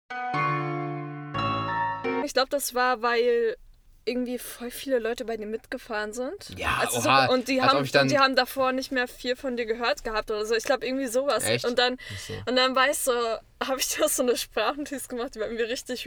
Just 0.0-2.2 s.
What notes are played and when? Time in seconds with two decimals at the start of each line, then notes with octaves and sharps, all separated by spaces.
0.10 B3
0.34 D3 F4 C#6
1.34 A1 C#5 E6
1.68 A#5 A6
2.04 C4 F#4 A#4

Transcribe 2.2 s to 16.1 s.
Ich glaube, das war, weil irgendwie voll viele Leute bei dir mitgefahren sind. Ja, also so, oha, und, die haben, und die haben davor nicht mehr viel von dir gehört gehabt oder so. Ich glaube, irgendwie sowas. Echt? Und dann, so. und dann ich so, habe ich dir so eine Sprachnotiz gemacht, die war irgendwie richtig